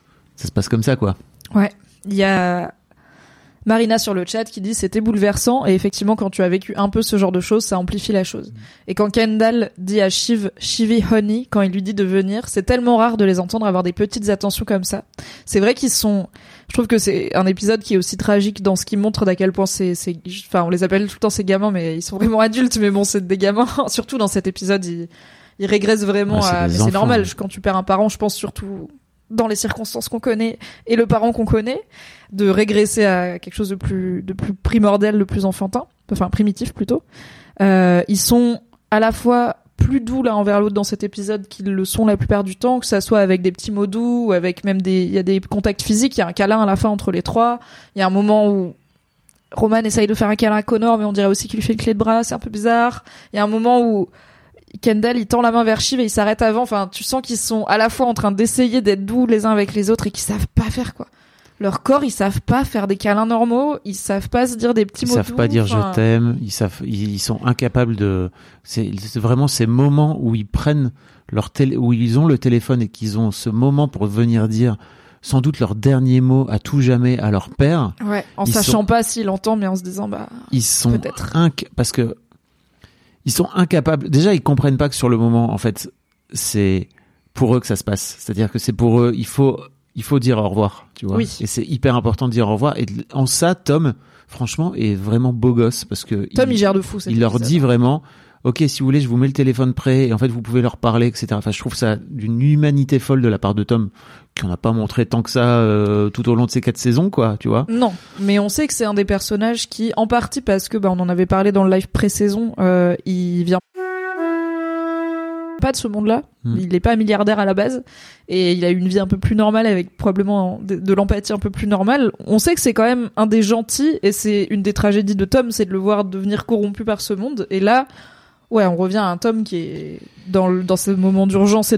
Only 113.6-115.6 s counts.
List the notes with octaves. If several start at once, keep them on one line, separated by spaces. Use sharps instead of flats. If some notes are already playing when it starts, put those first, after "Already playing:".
F#4
E4